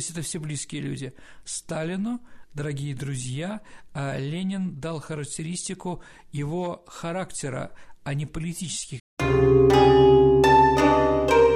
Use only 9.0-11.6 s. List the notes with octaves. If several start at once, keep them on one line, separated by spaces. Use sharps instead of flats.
C#2 C3 F4 G4
G3 G4 G#4
A5
E3 D4 D#5
A#4 C5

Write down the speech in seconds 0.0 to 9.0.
есть это все близкие люди. Сталину, дорогие друзья, а Ленин дал характеристику его характера, а не политических